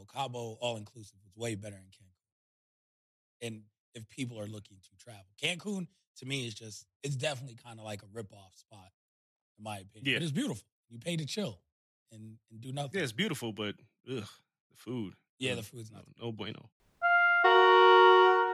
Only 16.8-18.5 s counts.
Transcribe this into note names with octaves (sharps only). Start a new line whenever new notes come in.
F5
F#4 A#4